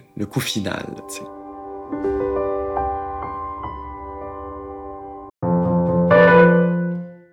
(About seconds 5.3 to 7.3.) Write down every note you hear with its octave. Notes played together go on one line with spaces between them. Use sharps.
F2
F2
F2
F2 B4 D5
B4
F3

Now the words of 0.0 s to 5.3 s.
le coup final, tu sais.